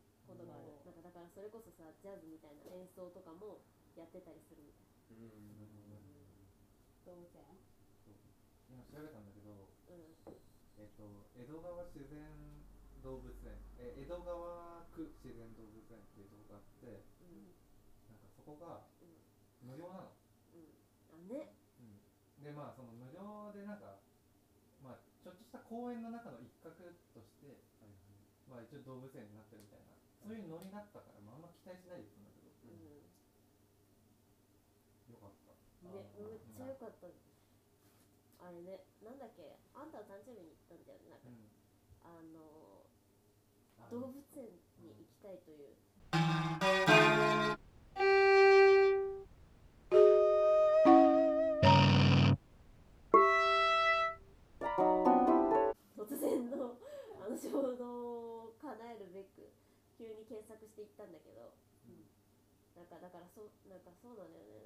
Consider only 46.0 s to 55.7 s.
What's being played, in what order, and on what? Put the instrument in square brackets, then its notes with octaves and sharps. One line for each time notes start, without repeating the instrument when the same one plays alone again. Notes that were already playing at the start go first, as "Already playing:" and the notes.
[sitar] D#3
F#3
D3 G#3 F4
[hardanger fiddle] G4
[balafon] F#4 G#4 [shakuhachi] D#5
[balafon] C#4 E4 F#5
[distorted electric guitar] G2 C#3 [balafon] C#5 A#5
[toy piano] G4 [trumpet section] E5
[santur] D5 F5 A#5 B5
F#3 D#4
B3 C4 D4 F4
E4 G4 B4 C5
A4 C#5